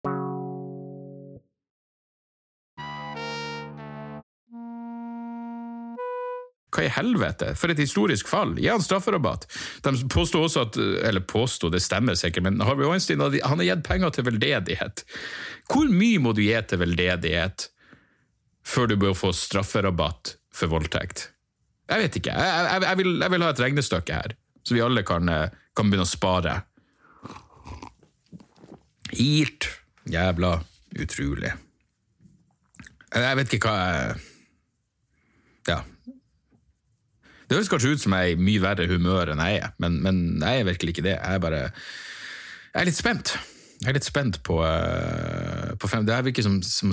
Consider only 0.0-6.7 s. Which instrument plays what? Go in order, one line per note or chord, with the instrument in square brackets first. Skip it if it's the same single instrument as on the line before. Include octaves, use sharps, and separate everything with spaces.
[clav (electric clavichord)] C#3 F#3 F#4
[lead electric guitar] D2 [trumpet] B5
[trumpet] A#4
A3
[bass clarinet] A#3
B4